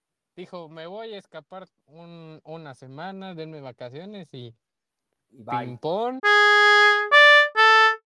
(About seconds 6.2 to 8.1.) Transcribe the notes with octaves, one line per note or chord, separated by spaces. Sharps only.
G#4
D5
A4